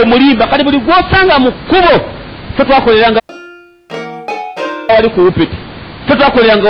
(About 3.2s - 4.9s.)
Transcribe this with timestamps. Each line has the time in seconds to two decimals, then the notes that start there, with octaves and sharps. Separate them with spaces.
3.29 F4
3.90 E3 A#3 A#4 F#5
4.28 A4 F#5 G#5
4.56 D4 D#4 F4 A#4 C5